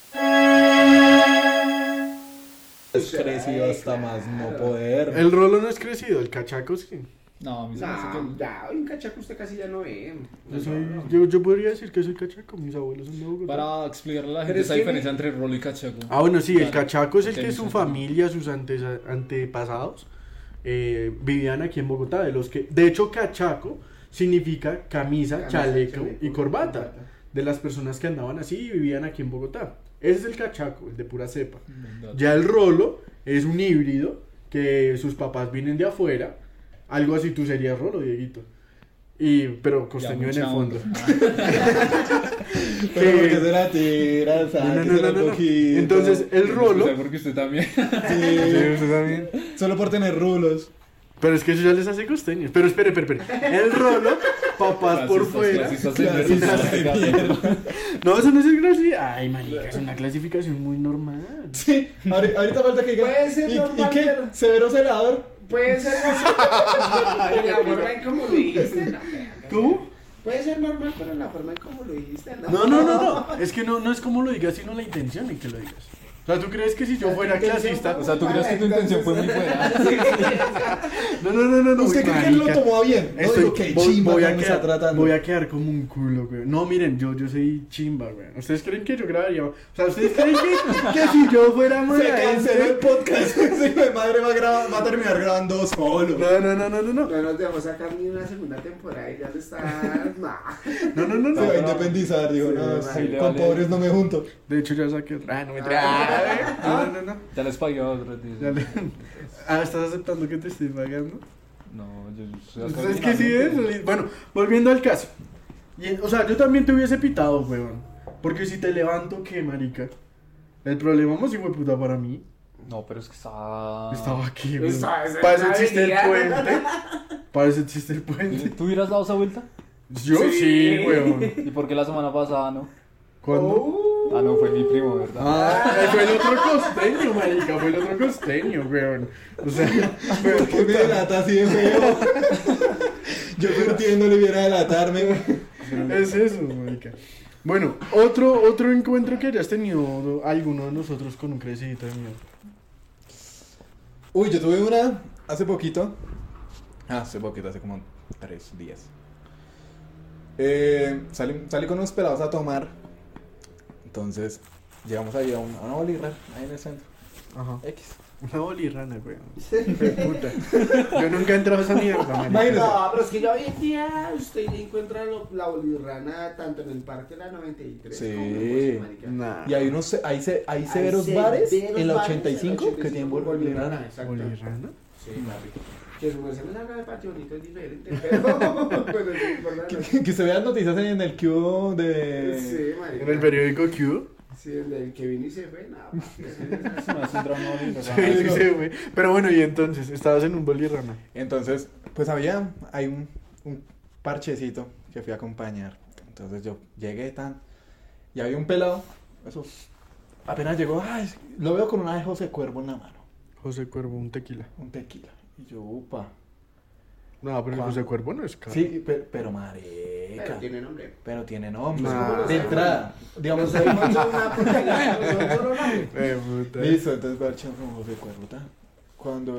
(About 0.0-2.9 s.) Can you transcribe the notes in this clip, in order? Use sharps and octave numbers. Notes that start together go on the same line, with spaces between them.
C#4 E5 G#6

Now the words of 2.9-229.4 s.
es crecido hasta más no poder. El rolo no es crecido, el cachaco sí. No, a mí se me hace No, que. ya, hoy en cachaco usted casi ya no ve. Yo, soy, yo, yo podría decir que soy cachaco, mis abuelos son de Bogotá. Para explicarle a la Pero gente es esa que- diferencia entre rolo y cachaco. Ah, bueno, sí, el Claro. cachaco es el que su familia, sus antes, antepasados eh, vivían aquí en Bogotá. De los que, de hecho, cachaco significa camisa, Camisa, chaleco, chaleco, y corbata. corbata. De las personas que andaban así y vivían aquí en Bogotá. Ese es el cachaco, el de pura cepa. Ya el rolo es un híbrido que sus papás vienen de afuera. Algo así tú serías rolo, Dieguito. Y, pero costeño en el fondo. Ah, Pero porque No, no, no, no, no. poquito. Entonces, el rolo. O sea, porque usted también. Sí, usted también. Solo por tener rulos. Pero es que eso ya les hace costeños. Pero espere, espere, espere. El rolo, papás por fuera. No, eso no es gracia. Ay, marica, es una clasificación muy normal. Sí, ahori- ahorita falta que diga. Puede ser ¿Y, normal, ¿y qué? pero- ¿Severo celador? Puede ser normal. la forma en cómo lo dijiste, no. ¿Cómo? Puede ser normal, pero la forma en cómo lo dijiste, no. No, no, no, no. Es que no, no es como lo digas, sino la intención en que lo digas. O sea, ¿tú crees que si yo fuera clasista? O sea, ¿tú crees que tu intención fue muy buena? No, no, no, no, no. ¿Usted cree que él lo tomó a bien? No Estoy- digo que voy, chimba voy a quedar, tratando. voy a quedar como un culo, güey. No, miren, yo, yo soy chimba, güey. ¿Ustedes creen que yo grabaría? O sea, ¿ustedes creen que, que si yo fuera Se mala canceló el gente- podcast. De madre va a, grabar- va a terminar grabando solo. No, no, no, no, no, no. No nos debemos sacar ni una segunda temporada y ya le está. Nah. No, no, no, Se va a no. independizar, digo, no, con pobres no me junto. De hecho, ya saqué otra. Ah, no me Ah. No, no, no. Ya les pagué a otros. le- Ah, ¿estás aceptando que te estoy pagando? No, yo soy Pues es que sí es. Bueno, volviendo al caso. Y, o sea, yo también te hubiese pitado, weón. Porque si te levanto, ¿qué, marica? El problema más hijo de puta para mí. No, pero es que estaba. Estaba aquí, weón. Para eso existe el puente. Para eso existe el puente. ¿Tú hubieras dado esa vuelta? Yo sí, Sí. weón. ¿Y por qué la semana pasada no? ¿Cuándo? Oh. Ah, no, fue mi primo, ¿verdad? Ah, fue el otro costeño, marica, fue el otro costeño, weón. O sea, ¿Por qué me delata así de feo? Yo curtiéndole viera a delatarme. Es eso, marica. Bueno, otro, otro encuentro que hayas tenido alguno de nosotros con un crecidito de miedo. Uy, yo tuve una hace poquito. Ah, hace poquito, hace como tres días. Eh, salí, salí con unos pelados a tomar. Entonces, llegamos ahí a, un- a una bolirra, ahí en el centro. Ajá. X. Una bolirrana, weón. Qué puta. Yo nunca he entrado a esa mierda. No, pero es que ya hoy en día usted encuentra lo- la bolirrana tanto en el parque de la 93 Sí. como en el Bosque, marica. Nah. Y hay unos, se- hay, se- hay severos bares en la bares 85 que tienen bolirrana. exacto. ¿Bolirrana? Sí, marica. Que su merced me salga de patio bonito es diferente, pero, noche. Que se vean noticias en el Q de... Sí, marica. En el periódico Q. Sí, el del que vino y se fue, nada. papi, ese es así. Se me hace un drama bonito, Sí, ¿verdad? sí, sí, güey. Pero bueno, y entonces, estabas en un bolirrana. Entonces, pues había, hay un, un parchecito que fui a acompañar. Entonces yo llegué tan, y había un pelado, eso, apenas llegó, ay, lo veo con una de José Cuervo en la mano, José Cuervo, un tequila. un tequila. Y yo, upa. No, pero el. José Cuervo no es caro. Sí, pero, pero Pero tiene nombre. Pero tiene nombre. Nah. De entrada. Digamos, demás son una puta. Listo, entonces va el chino con José Cuervo. ta. Cuando